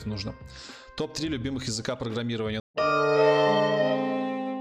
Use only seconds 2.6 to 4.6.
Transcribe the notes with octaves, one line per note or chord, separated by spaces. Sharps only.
D3 A#4 D#5 D6
A4 C5
G#3
C4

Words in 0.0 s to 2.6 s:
это нужно. Топ-3 любимых языка программирования.